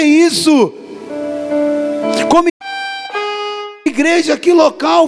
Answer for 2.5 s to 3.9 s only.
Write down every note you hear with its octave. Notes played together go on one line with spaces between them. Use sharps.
G5
G#4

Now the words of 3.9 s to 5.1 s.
igreja aqui local,